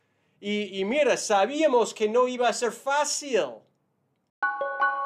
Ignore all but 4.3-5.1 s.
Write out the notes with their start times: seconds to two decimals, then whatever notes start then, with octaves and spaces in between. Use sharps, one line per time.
4.43 G#5 C#6 F#6
4.61 C#5
4.80 G#5 C#6 F#6